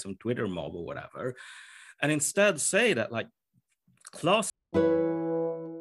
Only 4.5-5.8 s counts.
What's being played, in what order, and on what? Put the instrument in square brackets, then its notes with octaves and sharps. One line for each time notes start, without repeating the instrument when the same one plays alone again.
[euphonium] E3 [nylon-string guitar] E4 B4 C#5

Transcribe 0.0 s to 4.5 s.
some Twitter mob or whatever. And instead say that like class